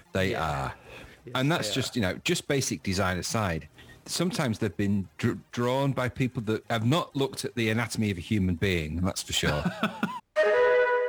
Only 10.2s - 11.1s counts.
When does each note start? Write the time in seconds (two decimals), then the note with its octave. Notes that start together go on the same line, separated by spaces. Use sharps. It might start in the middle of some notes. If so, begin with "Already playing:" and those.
10.36 D#5
10.44 G#4
10.52 B4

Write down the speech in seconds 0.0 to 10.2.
They are. and that's just, you know, just basic design aside. Sometimes they've been dr- drawn by people that have not looked at the anatomy of a human being, that's for sure.